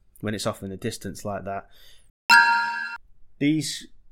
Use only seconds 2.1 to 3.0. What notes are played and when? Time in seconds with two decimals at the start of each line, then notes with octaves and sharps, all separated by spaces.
2.30 A#5 F6 G6 G#6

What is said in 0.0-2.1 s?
when it's off in the distance like that,